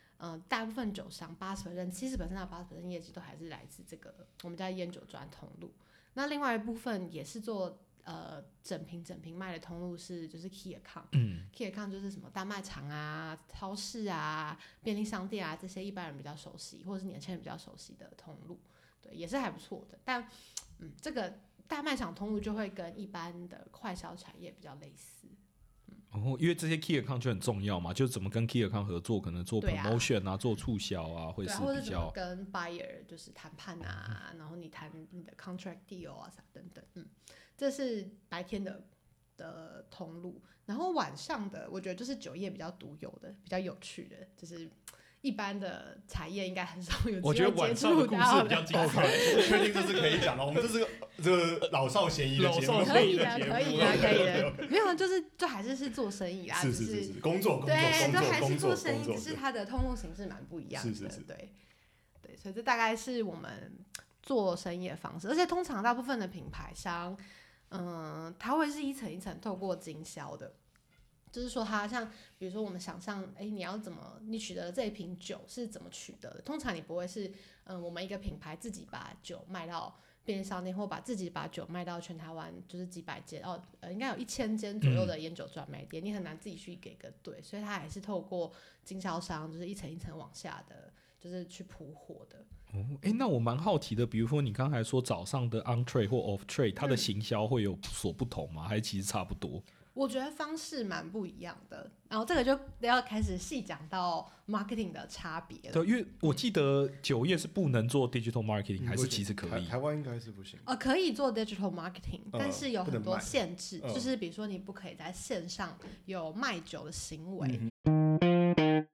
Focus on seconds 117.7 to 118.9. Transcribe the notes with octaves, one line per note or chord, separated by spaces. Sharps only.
D#3
F3
D#3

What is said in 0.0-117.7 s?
呃大部分酒商八十 percent、七十 percent 到八十 percent 业绩都还是来自这个我们叫烟酒专通路。那另外一部分也是做呃整瓶整瓶卖的通路是就是 key account。嗯，key account 就是什么大卖场啊、超市啊、便利商店啊这些一般人比较熟悉，或者是年轻人比较熟悉的通路，对，也是还不错的。但嗯，这个大卖场通路就会跟一般的快销产业比较类似。然后因为这些 key account 就很重要嘛，就怎么跟 key account 合作，可能做 promotion 啊，做促销啊，会是比较跟 buyer 就是谈判啊，然后你谈你的 contract deal 啊啥等等，嗯，这是白天的的通路，然后晚上的我觉得就是酒业比较独有的、比较有趣的，就是一般的产业应该很少有机我觉得会接晚上的故触到事比较精彩。确定这是可以讲的，我们这是个这个老少咸宜的节目，少可以的，可以的，可以 的，没有，就是就还是是做生意啊，是只是是是，工作工作对，工就还是做生意，作只是它的通路形式蛮不一样的，是是是。对对，所以这大概是我们做生意的方式，而且通常大部分的品牌商，嗯，它会是一层一层透过经销的。就是说，它像比如说我们想象，哎，你要怎么，你取得的这一瓶酒是怎么取得的？通常你不会是，嗯，我们一个品牌自己把酒卖到便利商店，或把自己把酒卖到全台湾就是几百间哦，呃，应该有一千间左右的烟酒专卖店，你很难自己去给个对，所以它还是透过经销商，就是一层一层往下的，就是去铺货的。哦，哎，那我蛮好奇的，比如说你刚才说早上的 on trade 或 off trade，它的行销会有所不同吗？还是其实差不多？我觉得方式蛮不一样的，然后这个就要开始细讲到 marketing 的差别了。对，因为我记得酒业是不能做 digital marketing，还是其实可以？台湾应该是不行。呃，可以做 digital marketing，但是有很多限制，就是比如说你不可以在线上有卖酒的行为，